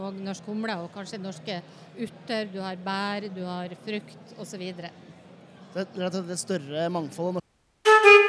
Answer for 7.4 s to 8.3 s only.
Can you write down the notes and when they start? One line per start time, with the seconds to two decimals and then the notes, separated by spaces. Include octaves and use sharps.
7.86 A4
8.03 G#4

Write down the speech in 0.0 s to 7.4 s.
òg norsk humle og kanskje norske urter. Du har bær, du har frukt osv. Det er et større mangfold av